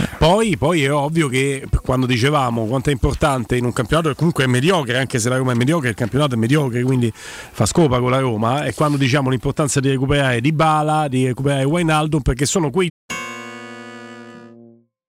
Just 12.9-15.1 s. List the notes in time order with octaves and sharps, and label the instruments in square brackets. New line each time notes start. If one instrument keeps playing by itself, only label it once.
[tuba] A#2 [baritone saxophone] B3 [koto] C5 [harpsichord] C#5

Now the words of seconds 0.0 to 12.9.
Poi, poi è ovvio che quando dicevamo quanto è importante in un campionato che comunque è mediocre, anche se la Roma è mediocre, il campionato è mediocre, quindi fa scopa con la Roma. E quando diciamo l'importanza di recuperare Di Bala, di recuperare Wayne Wijnaldum perché sono quei